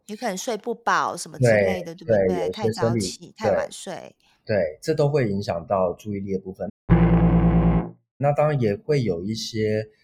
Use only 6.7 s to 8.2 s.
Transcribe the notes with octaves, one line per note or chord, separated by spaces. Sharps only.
A#1 E3 F3